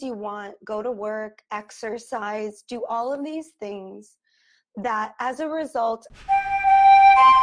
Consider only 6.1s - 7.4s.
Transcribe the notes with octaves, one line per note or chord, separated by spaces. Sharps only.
G5
G5
C6